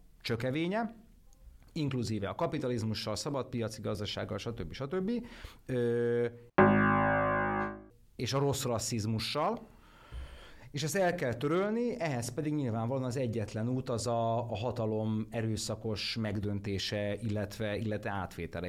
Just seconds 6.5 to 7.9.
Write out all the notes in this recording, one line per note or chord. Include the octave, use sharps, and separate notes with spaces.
G#1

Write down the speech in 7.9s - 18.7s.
és a rossz rasszizmussal, és ezt el kell törölni, ehhez pedig nyilvánvalóan az egyetlen út az a, a hatalom erőszakos megdöntése, illetve, illetve átvétele.